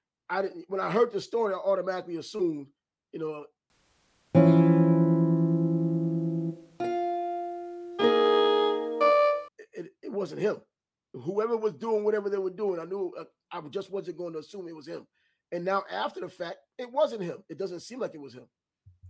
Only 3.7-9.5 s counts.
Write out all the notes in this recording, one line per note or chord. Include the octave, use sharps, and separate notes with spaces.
E3 F3 C#4
F4 F5
A#3 D#4 G#4 A#4
D5